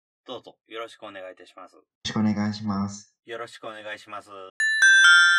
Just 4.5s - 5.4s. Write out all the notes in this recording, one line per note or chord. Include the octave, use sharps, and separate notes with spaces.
A6
G6
F6